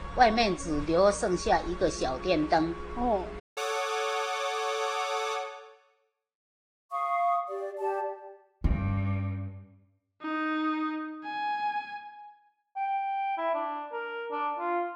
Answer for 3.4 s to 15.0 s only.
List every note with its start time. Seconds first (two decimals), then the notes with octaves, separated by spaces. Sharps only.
3.57 A4 C#5 F#5 D6 D#6
6.91 F5 C#6 D#6
7.49 G4 D5
7.78 G4 D5 A5
8.64 G2 C#4
10.22 D#4
11.24 G#5
12.76 G5
13.37 E4
13.54 D4
13.92 A#4
14.31 D4
14.59 F4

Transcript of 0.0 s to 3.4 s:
外面只留剩下一个小电灯，哦，